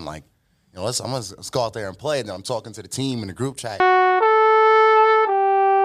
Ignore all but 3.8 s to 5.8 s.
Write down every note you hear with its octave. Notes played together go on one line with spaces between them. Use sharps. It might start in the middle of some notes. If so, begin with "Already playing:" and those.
Already playing: F#4
A4
G4